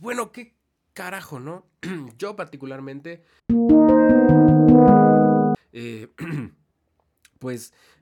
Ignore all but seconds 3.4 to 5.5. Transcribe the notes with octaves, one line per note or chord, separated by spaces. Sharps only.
A#3
D#4
C5
B3
D#3
D#3
B3
G#3